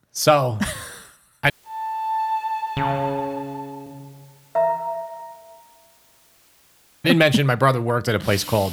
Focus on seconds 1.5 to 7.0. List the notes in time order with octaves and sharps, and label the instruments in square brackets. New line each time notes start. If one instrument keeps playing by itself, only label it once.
[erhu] A5
[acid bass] C#3
[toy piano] E5 A#5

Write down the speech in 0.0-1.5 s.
So I